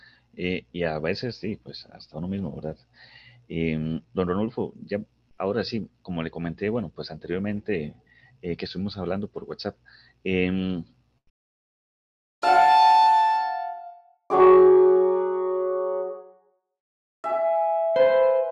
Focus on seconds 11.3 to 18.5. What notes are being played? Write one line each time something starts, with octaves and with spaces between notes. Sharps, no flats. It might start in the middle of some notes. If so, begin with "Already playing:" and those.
F5 F#5 A5
F#3 F#4 G#4 D6
E5 G#5
B4 C5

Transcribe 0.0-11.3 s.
Eh, y a veces sí, pues hasta uno mismo, ¿verdad? Em, don Ronulfo, ya ahora sí, como le comenté, bueno, pues anteriormente eh, que estuvimos hablando por WhatsApp, em,